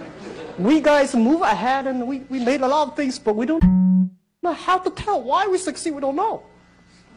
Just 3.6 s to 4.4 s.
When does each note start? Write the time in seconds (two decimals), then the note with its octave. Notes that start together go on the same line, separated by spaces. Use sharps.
3.61 F#3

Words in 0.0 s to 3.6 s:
We guys move ahead and we, we made a lot of things, but we don't